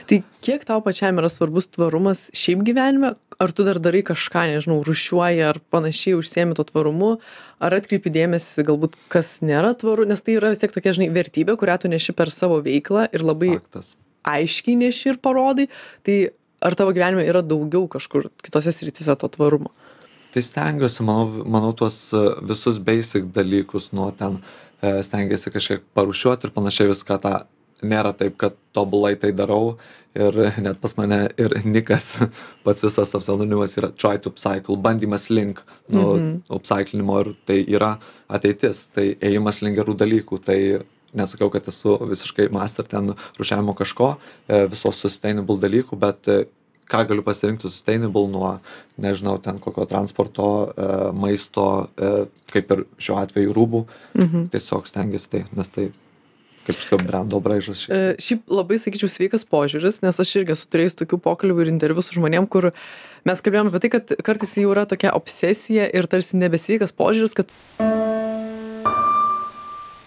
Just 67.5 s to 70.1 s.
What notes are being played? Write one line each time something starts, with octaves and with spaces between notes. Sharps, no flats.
A3
D6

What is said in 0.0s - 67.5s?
tai kiek tau pačiam yra svarbus tvarumas šiaip gyvenime ar tu dar darai kažką nežinau rūšiuoji ar panašiai užsiemi tuo tvarumu ar atkreipi dėmesį galbūt kas nėra tvaru nes tai yra vis tiek tokia žinai vertybė kurią tu neši per savo veiklą ir labai Faktas. aiškiai neši ir parodai tai ar tavo gyvenime yra daugiau kažkur kitose srityse to tvarumo Tai stengiuosi, manau, manau tuos e, visus basic dalykus nuo ten e, stengiuosi kažkiek parušiuoti ir panašiai viską tą. Nėra taip, kad tobulai tai darau ir net pas mane ir Nikas, pats visas apsalunimas yra try to upcycle, bandymas link, nu, Mhm. upcyclinimo ir tai yra ateitis, tai ėjimas link gerų dalykų, tai nesakau, kad esu visiškai master ten rušiavimo kažko, e, visos sustainable dalykų, bet ką galiu pasirinkti sustainable nuo, nežinau, ten kokio transporto, e, maisto, e, kaip ir šiuo atveju rūbų. mhm. Tiesiog stengiasi tai, nes tai, kaip aš sakau, brando braižas. šiaip. E, Šiaip labai sakyčiau sveikas požiūris, nes aš irgi esu turėjus tokių pokalbių ir interviu su žmonėm, kur mes kalbėjome apie tai, kad kartais jau yra tokia obsesija ir tarsi nebesveikas požiūris, kad